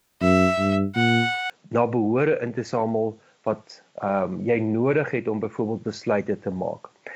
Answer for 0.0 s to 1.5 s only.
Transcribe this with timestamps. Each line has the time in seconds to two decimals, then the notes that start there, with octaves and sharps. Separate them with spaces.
0.21 F#2 E5
0.58 G2
0.95 A#2 F#5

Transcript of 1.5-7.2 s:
na behore in te samel wat ehm um, jy nodig het om byvoorbeeld besluite te maak.